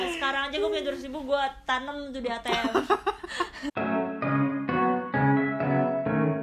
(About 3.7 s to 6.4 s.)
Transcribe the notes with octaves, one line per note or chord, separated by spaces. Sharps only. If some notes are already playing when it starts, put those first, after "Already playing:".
F#3 A3 C#4 E5
C#3 G#3 C#4 D#5
F#3 B3 F#4
C#3 G#3 C#4
E5
C#3 F#3 B3 E5
D#3 A3 C#4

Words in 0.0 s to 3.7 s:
Sekarang aja gue punya dua ribu gue tanam tuh di ATM